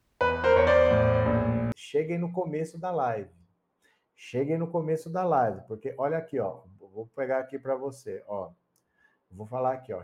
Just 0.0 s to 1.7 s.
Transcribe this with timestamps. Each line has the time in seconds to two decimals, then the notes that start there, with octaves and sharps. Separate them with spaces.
0.21 E2 B4
0.44 A#4 C5
0.56 E2 C#5
0.67 C5 D5
0.91 A2
1.26 A#1